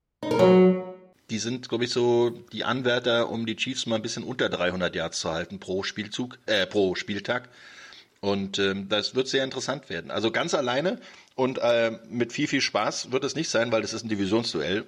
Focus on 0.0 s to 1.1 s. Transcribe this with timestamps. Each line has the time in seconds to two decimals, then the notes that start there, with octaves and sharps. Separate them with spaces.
0.23 D#4
0.31 A#4
0.39 F#3